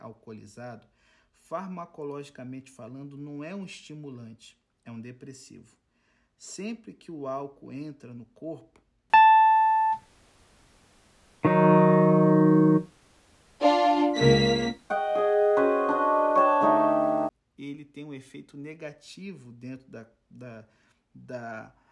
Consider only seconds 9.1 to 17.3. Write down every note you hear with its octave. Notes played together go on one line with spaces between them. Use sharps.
A5
D#3 F#3 D#4
D4 F4
C#2 A#3 B6
D#5 F#5 G5
G#4 D#5
C#4 F#4 B4 C5
D4 D#5
C#5 G5 A5
D3 A3 D#4 G4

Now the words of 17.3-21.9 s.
ele tem um efeito negativo dentro da, da, da